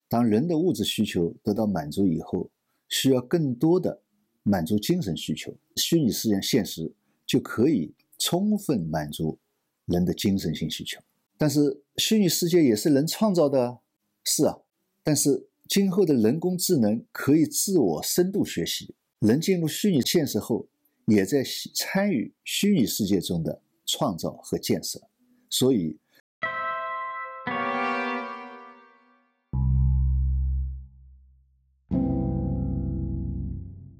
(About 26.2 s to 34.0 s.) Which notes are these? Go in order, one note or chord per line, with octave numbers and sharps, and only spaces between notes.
C5 E5
A#3 B3 G4 C#5
C2
F#1 C2 E3 C4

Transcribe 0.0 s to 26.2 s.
当人的物质需求得到满足以后，需要更多的满足精神需求，虚拟世界现实就可以充分满足。人的精神性需求，但是虚拟世界也是人创造的，是啊。但是今后的人工智能可以自我深度学习，人进入虚拟现实后，也在参与虚拟世界中的创造和建设。所以，